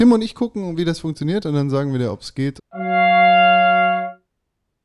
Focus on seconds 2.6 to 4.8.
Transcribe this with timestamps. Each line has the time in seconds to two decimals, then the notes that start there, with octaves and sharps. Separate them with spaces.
2.74 F#3 C#5 F5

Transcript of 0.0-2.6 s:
Tim und ich gucken, wie das funktioniert und dann sagen wir dir, ob es geht